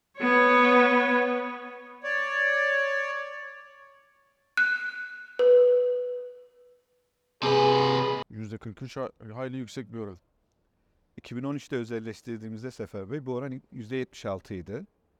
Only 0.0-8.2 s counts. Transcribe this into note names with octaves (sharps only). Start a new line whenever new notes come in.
B3 C#5
C#5 D5
F#6
B4
C3 G#4 B4